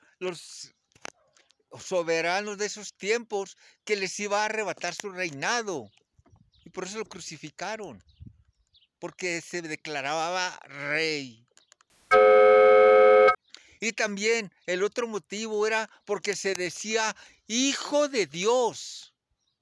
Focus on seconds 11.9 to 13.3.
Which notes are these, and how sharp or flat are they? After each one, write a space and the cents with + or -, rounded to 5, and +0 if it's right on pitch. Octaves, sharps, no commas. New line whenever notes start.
G#4 +45 C5 +0 F#5 -20